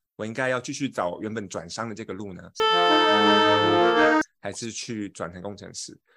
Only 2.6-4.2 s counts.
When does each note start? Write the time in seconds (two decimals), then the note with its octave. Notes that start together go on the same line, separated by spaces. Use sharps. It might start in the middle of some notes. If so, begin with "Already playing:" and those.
Already playing: A4
2.71 F3
2.89 D#4
3.07 G#2
3.24 D#4
3.43 G#2
3.61 F3
3.79 A#3
3.97 D#4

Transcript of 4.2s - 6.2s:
还是去转成工程师？